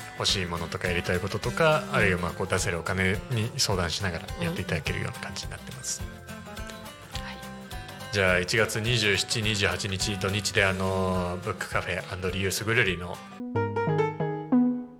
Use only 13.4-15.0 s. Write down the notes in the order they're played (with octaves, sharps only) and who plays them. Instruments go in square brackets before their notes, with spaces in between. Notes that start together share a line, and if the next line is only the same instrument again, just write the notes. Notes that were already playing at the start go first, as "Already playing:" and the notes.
Already playing: [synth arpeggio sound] B3
[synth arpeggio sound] G#2 [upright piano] A#4
[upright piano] A#4
[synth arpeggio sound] D#3 [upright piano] G#4
[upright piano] A4
[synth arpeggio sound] D#3 [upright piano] G#4
[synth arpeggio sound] B3